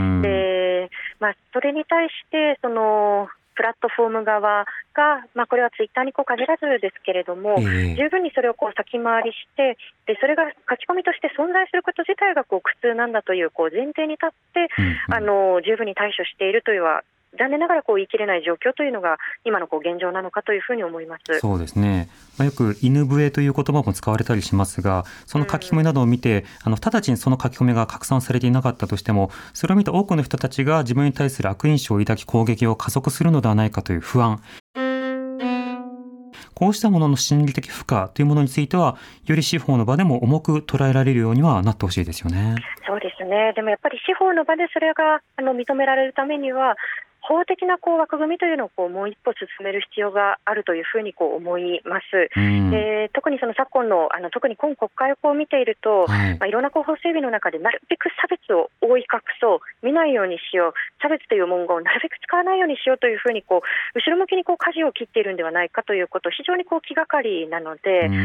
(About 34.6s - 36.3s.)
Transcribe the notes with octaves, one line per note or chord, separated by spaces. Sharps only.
C4
B3